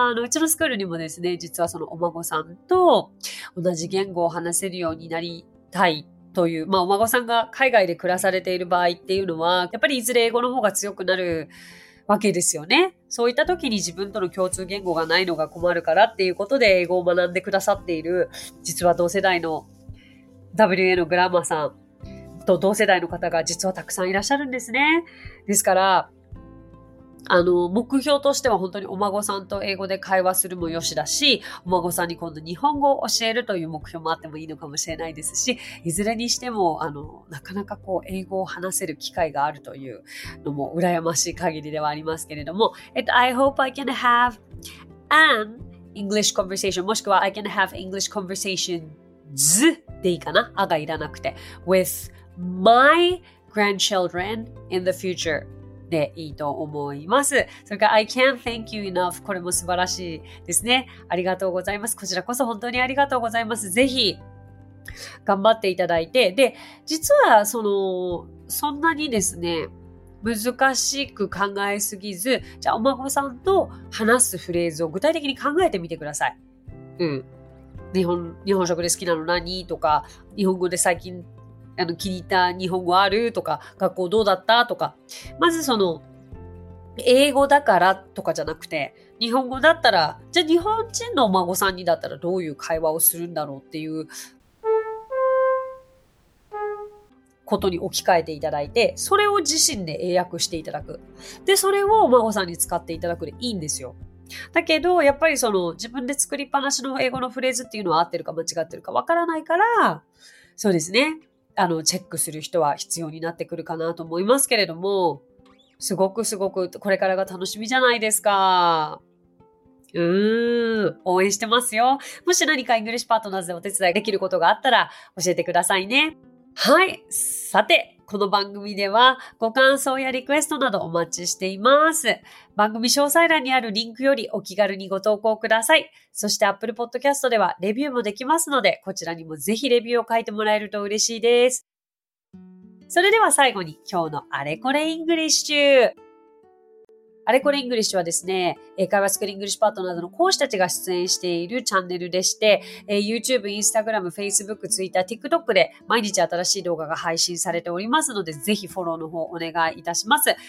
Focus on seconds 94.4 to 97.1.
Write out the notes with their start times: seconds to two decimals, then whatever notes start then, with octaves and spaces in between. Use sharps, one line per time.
94.64 A4
95.11 C5
96.53 G#4